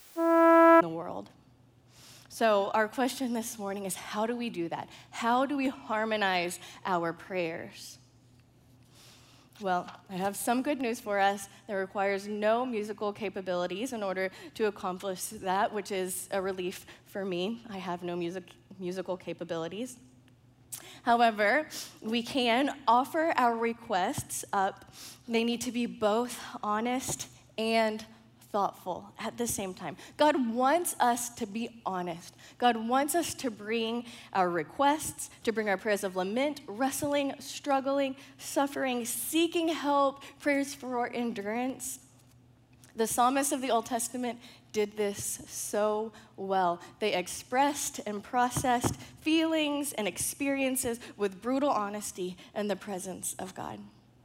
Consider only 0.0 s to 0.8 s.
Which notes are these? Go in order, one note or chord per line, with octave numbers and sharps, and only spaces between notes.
E4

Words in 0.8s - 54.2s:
the world. So, our question this morning is how do we do that? How do we harmonize our prayers? Well, I have some good news for us. that requires no musical capabilities in order to accomplish that, which is a relief for me. I have no music, musical capabilities. However, we can offer our requests up. They need to be both honest and thoughtful at the same time. God wants us to be honest. God wants us to bring our requests, to bring our prayers of lament, wrestling, struggling, suffering, seeking help, prayers for endurance. The psalmists of the Old Testament did this so well. They expressed and processed feelings and experiences with brutal honesty in the presence of God.